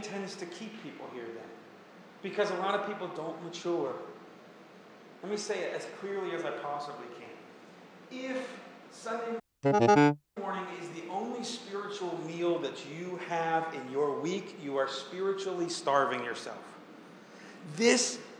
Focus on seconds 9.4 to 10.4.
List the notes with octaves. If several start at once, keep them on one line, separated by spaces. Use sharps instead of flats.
C#3
G#3
A#2
G#3
D3